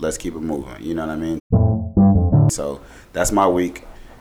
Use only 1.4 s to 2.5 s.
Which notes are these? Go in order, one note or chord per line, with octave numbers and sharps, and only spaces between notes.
F2 A2
G2
F2
A2 D3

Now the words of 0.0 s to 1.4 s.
Let's keep it moving. You know what I mean?